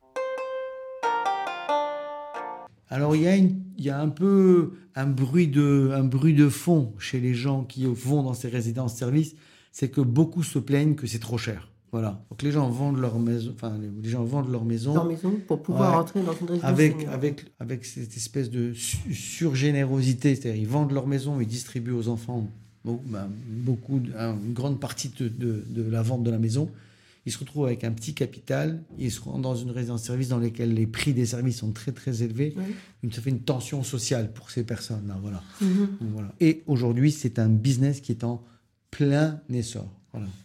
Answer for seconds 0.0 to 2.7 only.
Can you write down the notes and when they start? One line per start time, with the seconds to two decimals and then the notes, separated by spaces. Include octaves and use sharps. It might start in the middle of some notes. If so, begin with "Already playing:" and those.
Already playing: C3
0.16 C5
0.38 C5
1.03 D3 F3 A#3 A#4
1.26 G4
1.47 F4
1.69 D4
2.34 D3 F3 A#3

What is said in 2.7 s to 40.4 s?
Alors il y, a une- il y a un peu un bruit, de, un bruit de fond chez les gens qui vont dans ces résidences-services, c'est que beaucoup se plaignent que c'est trop cher. Voilà. Donc les gens vendent leur maison, enfin les- gens vendent leur maison Leur maison pour pouvoir Ouais. entrer dans une résidence avec, senior. avec, avec cette espèce de su- surgénérosité. C'est-à-dire, ils vendent leur maison, ils distribuent aux enfants beaucoup, de- un- une grande partie de, de- de la vente de la maison. Ils se retrouvent avec un petit capital, ils se rendent dans une résidence-service dans laquelle les prix des services sont très très élevés. Donc, Ça fait une tension sociale pour ces personnes-là. Voilà. Mhm. Donc, voilà. Et aujourd'hui, c'est un business qui est en plein essor. Voilà.